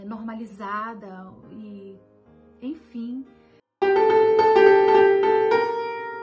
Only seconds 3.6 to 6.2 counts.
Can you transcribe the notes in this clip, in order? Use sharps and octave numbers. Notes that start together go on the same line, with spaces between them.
G4
A4
A4
A4
G4
A4
A4
G4
A4
A#4